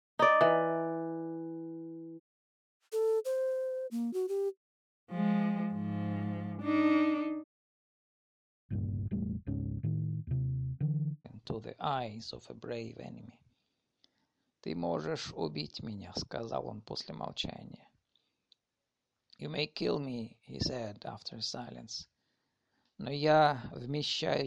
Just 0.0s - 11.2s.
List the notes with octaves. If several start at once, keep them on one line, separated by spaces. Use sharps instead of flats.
D#4 D5
E3
A4
C5
A#3
F#4
G4
F3 G#3
G#2 F3
D4 D#4
G1 C#2 G2 A#2
E1 A1 G3 A3
G#1 C#2 G#2 C#4
A2 D#3
D#2 C3
D3 E3